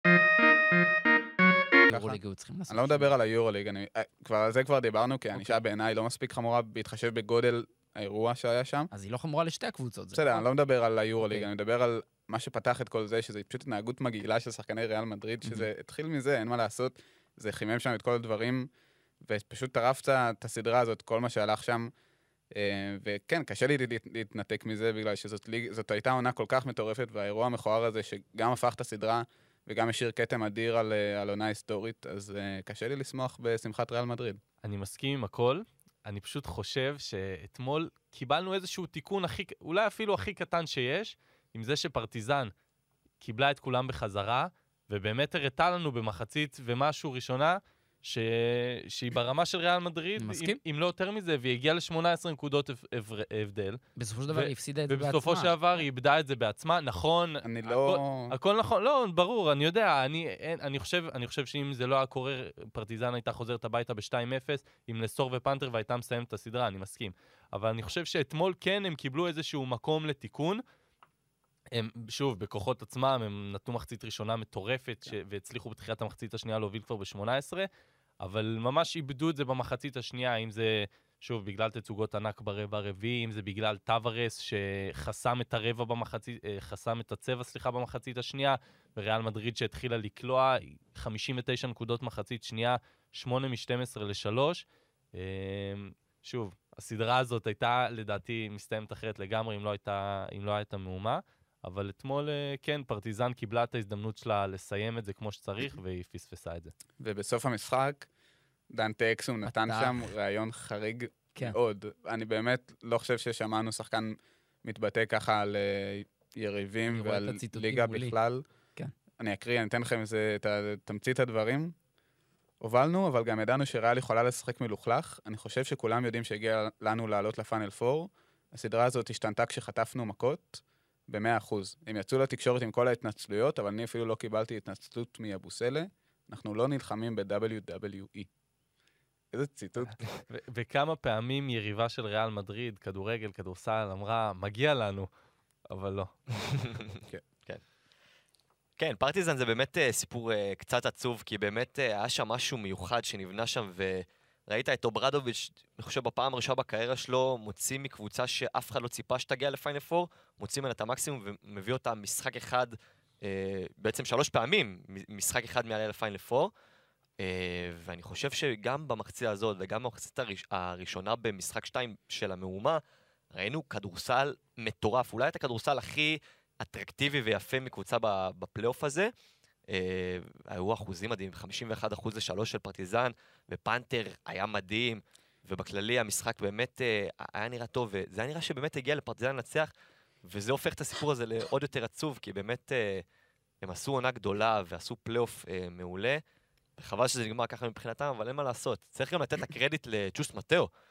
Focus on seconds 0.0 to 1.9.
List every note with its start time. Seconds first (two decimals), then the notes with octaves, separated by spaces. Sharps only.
0.05 F3 D#5
0.39 A#3 D#4
0.71 F3
1.05 A#3 D#4
1.39 F#3 C#5
1.72 C#4 F4 A#4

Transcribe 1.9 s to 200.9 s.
שהיורוליג היו צריכים לעשות? אני לא מדבר על היורוליג, אני, אה, כבר על זה כבר דיברנו, כי הענישה אוקיי. בעיניי לא מספיק חמורה בהתחשב בגודל האירוע שהיה שם. אז היא לא חמורה לשתי הקבוצות. בסדר, נכון. אני לא מדבר על היורוליג, אוקיי. אני מדבר על מה שפתח את כל זה, שזה פשוט התנהגות מגעילה של שחקני ריאל מדריד, שזה התחיל מזה, אין מה לעשות, זה חימם שם את כל הדברים, ופשוט ה- את הסדרה הזאת, כל מה שהלך שם. אה, וכן, קשה לי להת- להתנתק מזה, בגלל שזאת הייתה עונה כל כך מטורפת, והאירוע המכוער הזה, שגם הפך את הסדרה, וגם השאיר כתם אדיר על, אה, על עונה היסטורית, אז אה, קשה לי לשמוח בשמחת ריאל מדריד. אני מסכים עם הכל, אני פשוט חושב שאתמול קיבלנו איזשהו תיקון הכי, אולי אפילו הכי קטן שיש, עם זה שפרטיזן קיבלה את כולם בחזרה, ובאמת הראתה לנו במחצית ומשהו ראשונה, ש... שהיא ברמה של ריאל מדריד, אם, מסכים. אם לא יותר מזה, והיא הגיעה ל-18 נקודות הבדל, בסופו של דבר ו- היא הפסידה את זה בעצמה. ובסופו של דבר היא איבדה את זה בעצמה. נכון, אני הכל- לא... הכל נכון, לא, ברור, אני יודע, אני, אין, אני, חושב, אני חושב שאם זה לא היה קורה, פרטיזן הייתה חוזרת הביתה ב-2-0 עם נסור ופנתר והייתה מסיימת את הסדרה, אני מסכים. אבל אני חושב שאתמול כן הם קיבלו איזשהו מקום לתיקון. הם, שוב, בכוחות עצמם, הם נתנו מחצית ראשונה מטורפת, ש... והצליחו בתחילת המחצית השנייה להוביל כבר ב-18, אבל ממש איבדו את זה במחצית השנייה, אם זה, שוב, בגלל תצוגות ענק ברבע הרביעי, אם זה בגלל טוורס שחסם את הרבע במחצית, אה, חסם את הצבע, סליחה, במחצית השנייה, וריאל מדריד שהתחילה לקלוע, 59 נקודות מחצית שנייה, 8 מ-12 ל-3. שוב, הסדרה הזאת הייתה, לדעתי, מסתיימת אחרת לגמרי, אם לא הייתה, אם לא הייתה מהומה. אבל אתמול, אה, כן, פרטיזן קיבלה את ההזדמנות שלה לסיים את זה כמו שצריך, והיא פספסה את זה. ובסוף המשחק, דנטה אקסום נתן. שם ראיון חריג כן. מאוד. אני באמת לא חושב ששמענו שחקן מתבטא ככה על אה, יריבים ועל ליגה מולי. בכלל. כן. אני אקריא, אני אתן לכם איזה, את תמצית הדברים. הובלנו, אבל גם ידענו שריאל יכולה לשחק מלוכלך. אני חושב שכולם יודעים שהגיע לנו לעלות לפאנל 4. הסדרה הזאת השתנתה כשחטפנו מכות ב-100%. הם יצאו לתקשורת עם כל ההתנצלויות, אבל אני אפילו לא קיבלתי התנצלות מאבוסלה. אנחנו לא נלחמים ב-WWE. איזה ציטוט. ו- וכמה פעמים יריבה של ריאל מדריד, כדורגל, כדורסל, אמרה, מגיע לנו, אבל לא. כן, פרטיזן זה באמת אה, סיפור אה, קצת עצוב, כי באמת אה, היה שם משהו מיוחד שנבנה שם, וראית את אוברדוביץ', אני חושב בפעם הראשונה בקריירה שלו, מוציא מקבוצה שאף אחד לא ציפה שתגיע לפיינל 4, מוציא ממנה את המקסימום ומביא אותה משחק אחד, אה, בעצם שלוש פעמים, משחק אחד מעלה לפיינל 4. אה, ואני חושב שגם במחצית הזאת וגם במחצית הראש, הראשונה במשחק 2 של המהומה, ראינו כדורסל מטורף, אולי את הכדורסל הכי אטרקטיבי ויפה מקבוצה בפלייאוף הזה. אה, היו אחוזים מדהימים, 51 אחוז לשלוש של פרטיזן, ופאנטר היה מדהים, ובכללי המשחק באמת אה, היה נראה טוב, וזה היה נראה שבאמת הגיע לפרטיזן לנצח, וזה הופך את הסיפור הזה לעוד יותר עצוב, כי באמת אה, הם עשו עונה גדולה ועשו פלייאוף מעולה, וחבל שזה נגמר ככה מבחינתם, אבל אין מה לעשות. צריך גם לתת את הקרדיט לצ'וס מתאו,